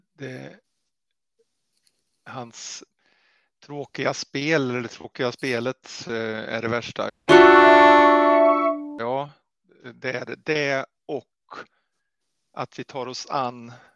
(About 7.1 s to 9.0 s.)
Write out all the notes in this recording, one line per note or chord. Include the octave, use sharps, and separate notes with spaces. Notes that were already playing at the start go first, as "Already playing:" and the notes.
D4 F4 F#4 E5 F#5 C#6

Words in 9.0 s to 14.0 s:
Ja, det är det. det och att vi tar oss an